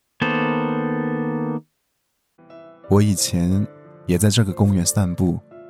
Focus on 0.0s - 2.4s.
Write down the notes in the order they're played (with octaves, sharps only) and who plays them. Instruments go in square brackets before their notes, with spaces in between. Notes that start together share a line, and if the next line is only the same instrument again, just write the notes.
[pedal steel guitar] D#3 A#3 B3 A4 C5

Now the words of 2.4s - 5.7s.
我以前也在这个公园散步，